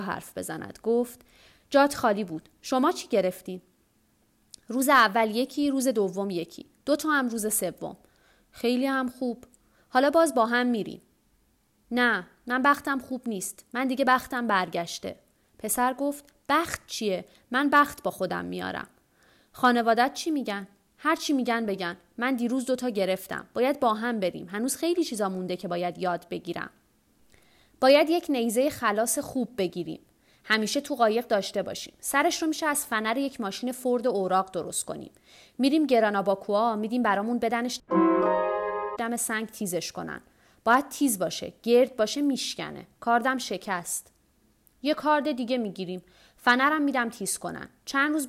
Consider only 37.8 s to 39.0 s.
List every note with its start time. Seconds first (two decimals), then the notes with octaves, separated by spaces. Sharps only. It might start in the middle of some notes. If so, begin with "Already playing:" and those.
37.91 F#3 E4 C5 C#5
38.22 G#4 D#5 A#5